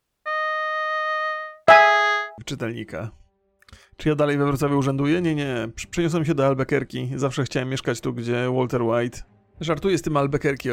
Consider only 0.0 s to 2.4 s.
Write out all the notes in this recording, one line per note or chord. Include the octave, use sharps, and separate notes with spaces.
D#5
G#4 E5 G#5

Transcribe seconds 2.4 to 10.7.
czytelnika. Czy ja dalej we Wrocławiu urzęduję? Nie, nie. Przeniosłem się do Albuquerque. Zawsze chciałem mieszkać tu, gdzie Walter White. Żartuję z tym Albuquerque